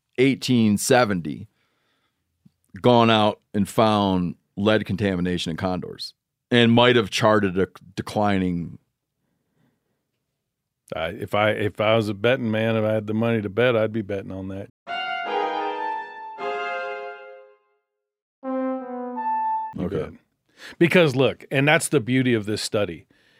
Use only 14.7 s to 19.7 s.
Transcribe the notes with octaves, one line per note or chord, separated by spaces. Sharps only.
F5 F#5
D#4 G#4 A#4 B4 G5 G#5
A5
G#4 C5 F5
C4
B3
A5